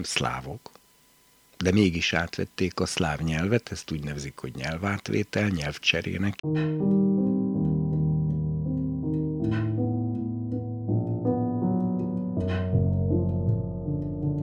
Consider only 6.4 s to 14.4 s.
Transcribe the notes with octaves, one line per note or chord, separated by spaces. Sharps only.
D#3
G3
C4
D#2
D#2
D#2
C4
D#3
A2
B3
A2
B3
A#1
B3
F#3
F#3
F#2
F#1
F3
F#1
D3
D3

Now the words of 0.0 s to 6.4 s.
szlávok, de mégis átvették a szláv nyelvet, ezt úgy nevezik, hogy nyelvátvétel, nyelvcserének